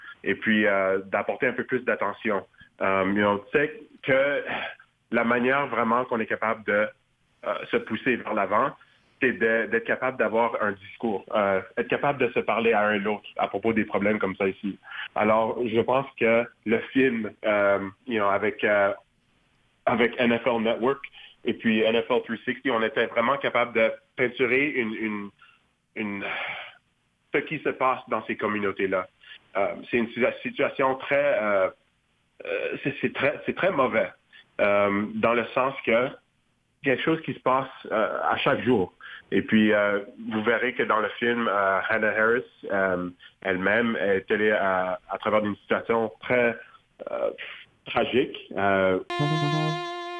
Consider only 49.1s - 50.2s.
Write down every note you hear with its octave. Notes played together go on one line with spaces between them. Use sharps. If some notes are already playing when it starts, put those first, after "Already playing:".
Already playing: F4
D3
D#3
D3
D#3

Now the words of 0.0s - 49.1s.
et puis euh, d'apporter un peu plus d'attention. Euh, on sait que la manière vraiment qu'on est capable de euh, se pousser vers l'avant, c'est d'être capable d'avoir un discours, euh, être capable de se parler à un l'autre à propos des problèmes comme ça ici. Alors, je pense que le film, euh, you know, avec avec NFL Network et puis NFL 360, on était vraiment capable de peinturer une, une, ce qui se passe dans ces communautés-là. Euh, c'est une situation très, euh, euh c'est très, très mauvais euh, dans le sens que quelque chose qui se passe à chaque jour. Et puis, vous verrez que dans le film, Hannah Harris elle-même est allée à, à, travers une situation très tragique,